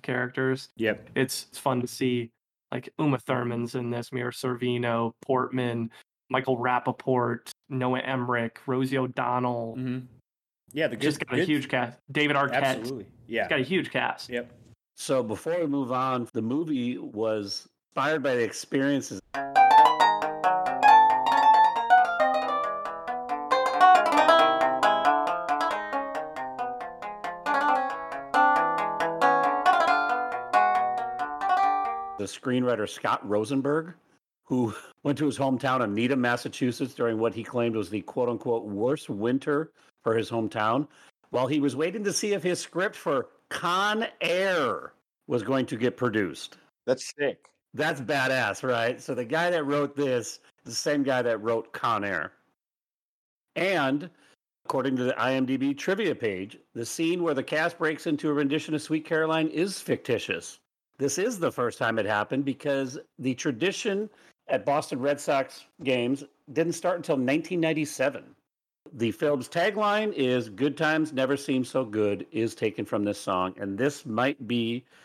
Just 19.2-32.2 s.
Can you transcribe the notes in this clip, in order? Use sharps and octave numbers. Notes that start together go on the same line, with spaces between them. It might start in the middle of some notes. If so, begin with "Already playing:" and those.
C#3
B3 G5
A5
D#3
B5
G#3 A#5
D#3
F#3
C3
G#5
D#3 A5
C3
A#5
C#4 A5
A#5
A5
F3 A5
A#5
A#3 A#5
F#5
F3
F5
C4 D#5
D#5
E3
D5
G#3
E3
B3
D3
G3 C5
C5
D3
F#4
G#3 F4
E4
D4
C3 D#4
E4
D#3
C3
G#3 E4
D3
F3
D3
E4
G#3 D#4
C#4
D#3
C3
B3
F3
G#3
F3
G#3 D4
C#4
D4
C4
C#4
E3
C#3
C4 D4
E3
G#3
E3
B3 C#4
D3
G3 F#4
F4
E4
D3 F4
B3
B2
G#3 F#4
B2
A#3
D3
G3 G4
F#4
G4
D3
A#3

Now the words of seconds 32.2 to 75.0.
of screenwriter Scott Rosenberg, who went to his hometown of Needham, Massachusetts during what he claimed was the quote unquote worst winter for his hometown, while he was waiting to see if his script for Con Air was going to get produced. That's sick. That's badass, right? So the guy that wrote this is the same guy that wrote Con Air. And according to the IMDb trivia page, the scene where the cast breaks into a rendition of Sweet Caroline is fictitious. This is the first time it happened because the tradition at Boston Red Sox games didn't start until 1997. The film's tagline is Good Times Never Seem So Good is taken from this song. And this might be